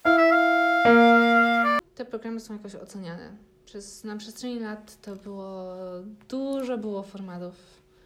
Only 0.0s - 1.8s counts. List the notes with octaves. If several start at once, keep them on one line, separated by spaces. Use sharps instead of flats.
E4 F5
E5
F5
A#3
D5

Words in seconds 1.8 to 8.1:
te programy są jakoś oceniane. Przez, na przestrzeni lat to było dużo było formatów